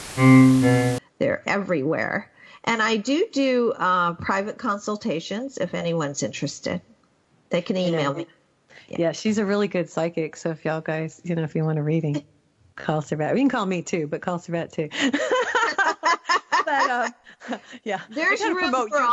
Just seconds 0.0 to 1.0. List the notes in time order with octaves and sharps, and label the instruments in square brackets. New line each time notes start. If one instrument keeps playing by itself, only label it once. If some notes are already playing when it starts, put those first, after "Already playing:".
[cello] C3
B2